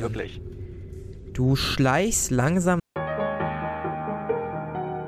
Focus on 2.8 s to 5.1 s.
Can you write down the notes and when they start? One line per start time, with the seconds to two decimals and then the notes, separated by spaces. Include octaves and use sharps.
2.96 D#2 C#5
3.07 D#5
3.18 G#3 C#5
3.40 D#2
3.62 D#3
3.84 D#2
4.07 G#3
4.29 E1 A#4
4.53 D#3
4.74 F#3 F#5